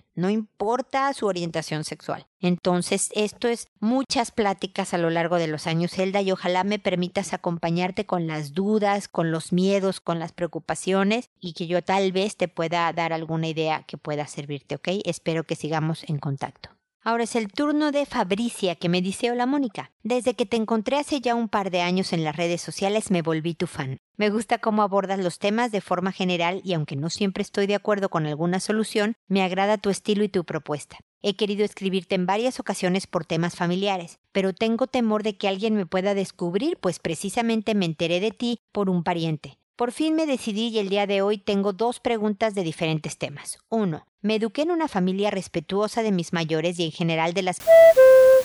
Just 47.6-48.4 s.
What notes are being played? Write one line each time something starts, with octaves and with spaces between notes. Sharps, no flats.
E5
C5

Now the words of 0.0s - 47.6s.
No importa su orientación sexual. Entonces, esto es muchas pláticas a lo largo de los años, Zelda, y ojalá me permitas acompañarte con las dudas, con los miedos, con las preocupaciones y que yo tal vez te pueda dar alguna idea que pueda servirte, ¿ok? Espero que sigamos en contacto. Ahora es el turno de Fabricia que me dice hola Mónica. Desde que te encontré hace ya un par de años en las redes sociales me volví tu fan. Me gusta cómo abordas los temas de forma general y aunque no siempre estoy de acuerdo con alguna solución, me agrada tu estilo y tu propuesta. He querido escribirte en varias ocasiones por temas familiares, pero tengo temor de que alguien me pueda descubrir, pues precisamente me enteré de ti por un pariente. Por fin me decidí y el día de hoy tengo dos preguntas de diferentes temas. Uno, me eduqué en una familia respetuosa de mis mayores y en general de las